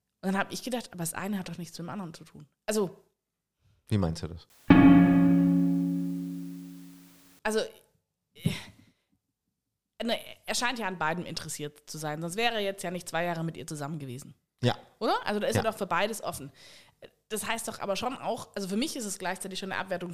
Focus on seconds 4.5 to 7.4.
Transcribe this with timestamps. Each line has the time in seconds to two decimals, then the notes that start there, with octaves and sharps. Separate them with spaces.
4.70 F3 C#4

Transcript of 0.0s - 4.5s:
Und dann habe ich gedacht, aber das eine hat doch nichts mit dem anderen zu tun. Also, Wie meinst du das?